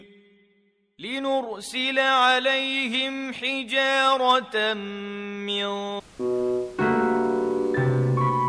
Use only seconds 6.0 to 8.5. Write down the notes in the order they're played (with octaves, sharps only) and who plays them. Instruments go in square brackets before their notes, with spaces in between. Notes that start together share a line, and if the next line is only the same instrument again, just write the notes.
[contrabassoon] B2
[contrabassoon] G2 [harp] A3 A#3 F#4
[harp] C3 A6
B5 C#6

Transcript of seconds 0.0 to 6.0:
لنرسل عليهم حجارة من